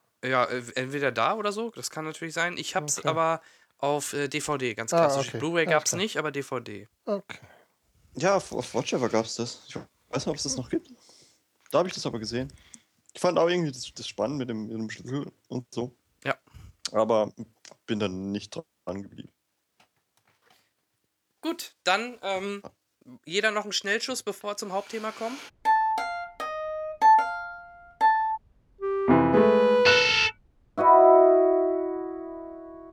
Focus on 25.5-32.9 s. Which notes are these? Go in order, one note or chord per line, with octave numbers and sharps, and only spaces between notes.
A5
F5
D#5
A5
F5
A5
G4
F2 C3 E3
G#3 A3 B4
A4 A#4 F#6
E4 F#4 D#5 B5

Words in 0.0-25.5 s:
Ja, äh, entweder da oder so, das kann natürlich sein. Ich hab's Okay. aber auf äh, DVD, ganz Ah, klassisch. okay. Blu-ray gab's klar. nicht, aber DVD. Okay. Ja, auf, auf Watchever gab es das. Ich weiß nicht, ob es das noch gibt. Da habe ich das aber gesehen. Ich fand auch irgendwie das, das spannend mit dem, mit dem Schlüssel und so. Ja. Aber bin dann nicht dran geblieben. Gut, dann ähm, jeder noch einen Schnellschuss, bevor wir zum Hauptthema kommen.